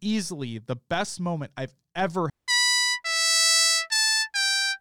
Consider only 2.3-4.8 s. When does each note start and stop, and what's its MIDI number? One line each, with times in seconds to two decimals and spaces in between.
2.49 2.94 83
3.06 3.82 76
3.91 4.23 81
4.35 4.72 79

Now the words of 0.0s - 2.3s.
easily the best moment I've ever